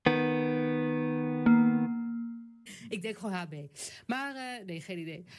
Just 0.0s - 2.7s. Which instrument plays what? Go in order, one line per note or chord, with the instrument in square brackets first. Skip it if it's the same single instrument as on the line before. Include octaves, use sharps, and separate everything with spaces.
[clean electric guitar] D#3 B3
[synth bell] A#3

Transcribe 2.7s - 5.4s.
Ik denk gewoon HB. Maar, eh, nee, geen idee.